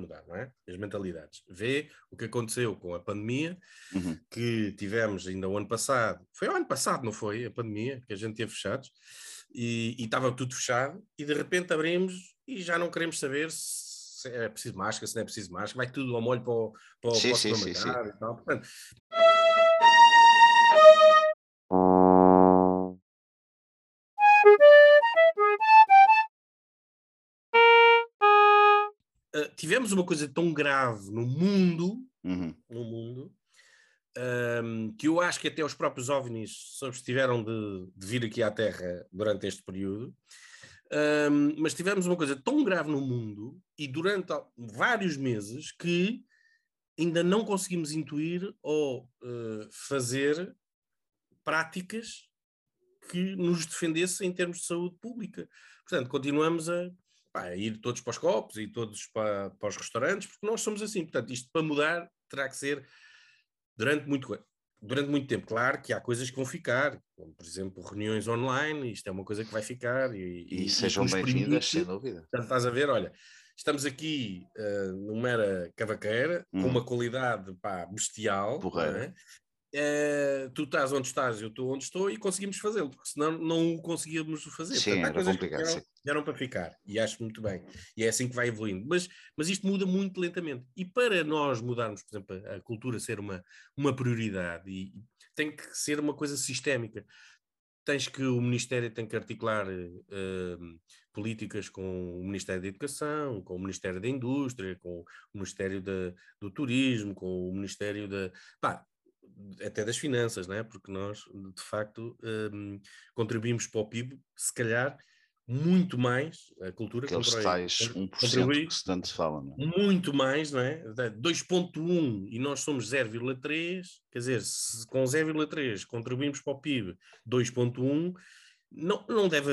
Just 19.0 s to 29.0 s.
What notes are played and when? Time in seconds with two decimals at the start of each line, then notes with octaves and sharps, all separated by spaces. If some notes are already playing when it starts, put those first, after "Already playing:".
19.18 E5
19.83 A#5
20.76 D#5
21.73 F#2
24.18 G#5
24.44 G#4
24.59 D5
25.02 A#5
25.15 E5
25.37 G#4
25.60 A5
25.89 G5
26.08 A5
27.54 A#4
28.22 G#4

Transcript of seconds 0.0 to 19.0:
mudar, não é? As mentalidades. Vê o que aconteceu com a pandemia, uhum. que tivemos ainda o ano passado, foi o ano passado, não foi? A pandemia, que a gente tinha fechados, e, e estava tudo fechado, e de repente abrimos e já não queremos saber se é preciso máscara, se não é preciso máscara, vai tudo ao molho para o, para, sim, o sim, sim, sim. e tal. Portanto,